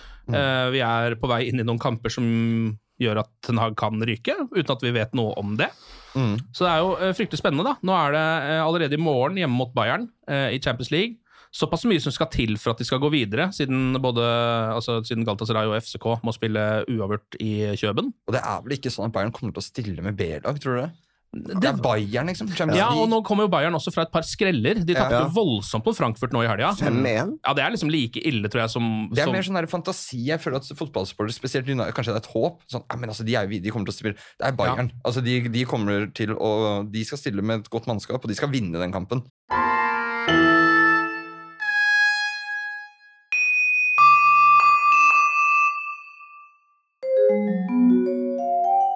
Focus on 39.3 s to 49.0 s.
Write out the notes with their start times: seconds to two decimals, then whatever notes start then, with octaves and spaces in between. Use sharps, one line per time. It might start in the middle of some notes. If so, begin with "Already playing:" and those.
39.51 A#3 A5 B5 C6
40.27 E3 A4 E5 A5 F#7
41.61 G#5
43.32 D#7
43.98 D6
44.60 D6
44.92 E7
45.11 D6
47.03 C5
47.17 G#4
47.29 G#3
47.47 F#3
47.69 B3
47.90 F#4
48.06 C#5
48.38 F5
48.64 G5
48.81 F#5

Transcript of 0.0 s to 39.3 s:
Eh, vi er på vei inn i noen kamper som gjør at Ten Hag kan ryke, uten at vi vet noe om det. Så det er jo eh, fryktelig spennende. da. Nå er det eh, allerede i morgen hjemme mot Bayern eh, i Champions League. Såpass mye som skal til for at de skal gå videre, siden både altså, siden Galatasaray og FCK må spille uavgjort i Kjøben. Og det er vel ikke sånn at Bayern kommer til å stille med B-lag, tror du det? Det er Bayern, liksom. Champions Ja, og nå kommer jo Bayern også fra et par skreller. De tapte Ja. voldsomt på Frankfurt nå i helga. 5-1. Ja, det er liksom like ille, tror jeg, som, Det er som mer sånn der fantasi. Jeg føler at fotballsportere, spesielt United, kanskje det er et håp. Sånn, ja, men altså, de, er, jo- de kommer til å spille Det er Bayern. Altså, de, de kommer til å De skal stille med et godt mannskap, og de skal vinne den kampen.